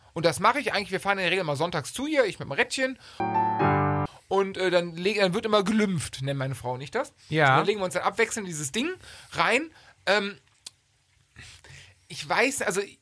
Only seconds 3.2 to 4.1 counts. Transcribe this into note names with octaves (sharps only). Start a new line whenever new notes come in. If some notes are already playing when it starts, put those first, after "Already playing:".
Already playing: A2 F#3 G5
A5
G2 D3 G3 G#5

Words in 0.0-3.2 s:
Und das mache ich eigentlich. Wir fahren in der Regel mal sonntags zu ihr, ich mit dem Rädchen.